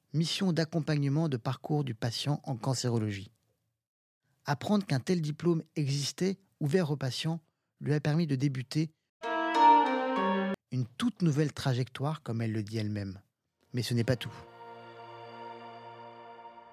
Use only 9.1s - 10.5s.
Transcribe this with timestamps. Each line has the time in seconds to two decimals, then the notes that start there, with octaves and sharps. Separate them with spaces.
9.23 A#3 E4
9.55 D4 A#4
9.86 C4 A#4
10.16 G3 C#5